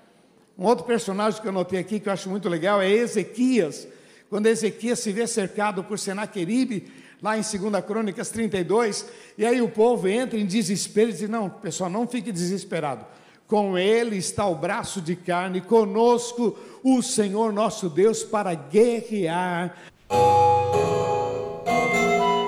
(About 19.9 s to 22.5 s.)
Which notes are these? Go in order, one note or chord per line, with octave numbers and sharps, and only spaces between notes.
G2 B2 D#4 G#5
A1 E2 C#3
E2 D#3 B3 F5
A#1 A4 F#5
B5